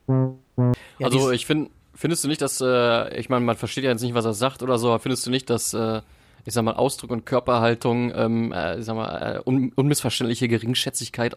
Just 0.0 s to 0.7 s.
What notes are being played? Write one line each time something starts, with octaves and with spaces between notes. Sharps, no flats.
C3
B2